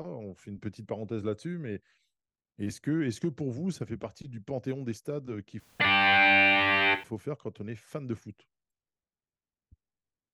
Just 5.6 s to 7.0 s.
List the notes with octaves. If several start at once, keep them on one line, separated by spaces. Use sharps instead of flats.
D4 G4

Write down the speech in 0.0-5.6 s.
On fait une petite parenthèse là-dessus, mais est-ce que, est-ce que pour vous, ça fait partie du panthéon des stades euh, qu'il